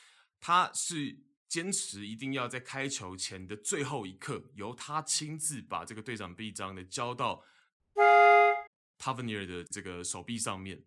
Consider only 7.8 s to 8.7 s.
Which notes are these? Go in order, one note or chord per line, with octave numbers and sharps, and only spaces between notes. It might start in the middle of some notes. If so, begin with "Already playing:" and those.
G#4 F5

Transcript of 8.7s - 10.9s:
Tavernier 的这个手臂上面。